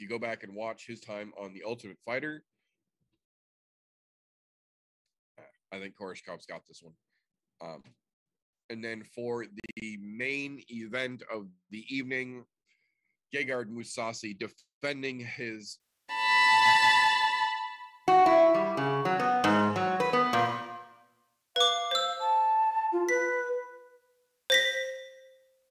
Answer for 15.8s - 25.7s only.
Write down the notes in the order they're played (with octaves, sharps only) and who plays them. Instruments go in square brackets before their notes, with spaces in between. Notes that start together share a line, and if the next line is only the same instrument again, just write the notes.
[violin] A5 B5
[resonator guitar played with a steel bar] F#4
E4
G3
C#3
F#3
B3
G#2
F#3
B4
B3
A#2
[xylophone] B4 D6 [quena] F5
[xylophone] C5 E6
[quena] A5
F4
[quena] B4 [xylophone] B6
[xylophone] C5 A#6 B6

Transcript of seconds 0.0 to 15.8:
you go back and watch his time on The Ultimate Fighter, I think Koreshkov's got this one. Um, and then for the main event of the evening, Gegard Mousasi defending his